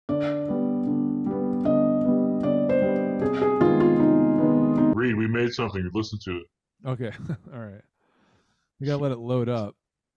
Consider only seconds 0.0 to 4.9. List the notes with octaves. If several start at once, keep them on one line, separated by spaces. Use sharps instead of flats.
D3 D5
G3 B3
D3
G3 B3
D3 D#5
G3 B3
D3 D5
C5
G3 B3
C3 G#4
G#4
D#3 G#3 B3 F4
F4
C3 D#4
D#3 G#3 B3
C3 D#4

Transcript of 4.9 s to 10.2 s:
Reed, we made something. Listen to it. Okay, all right. We gotta let it load up.